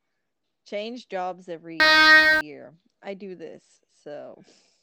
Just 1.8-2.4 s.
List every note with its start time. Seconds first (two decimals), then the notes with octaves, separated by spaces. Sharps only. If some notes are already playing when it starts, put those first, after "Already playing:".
Already playing: D#4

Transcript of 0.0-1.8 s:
change jobs every